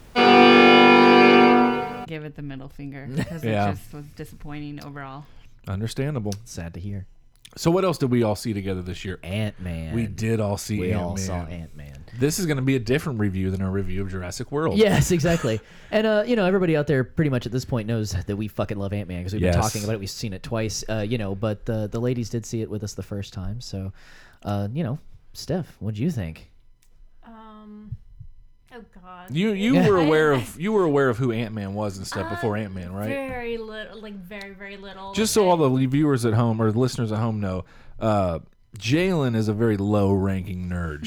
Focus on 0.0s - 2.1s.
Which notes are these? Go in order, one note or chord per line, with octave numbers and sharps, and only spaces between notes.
A#2 D3 G3 B3